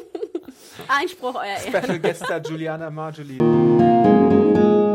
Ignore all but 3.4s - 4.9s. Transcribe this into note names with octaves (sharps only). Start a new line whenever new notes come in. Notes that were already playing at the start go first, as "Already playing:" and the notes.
Already playing: A#2 D#3
C3
A#3
G#2 G#3
F2
F#2
F#2 G#3
G#2
A#2 G#3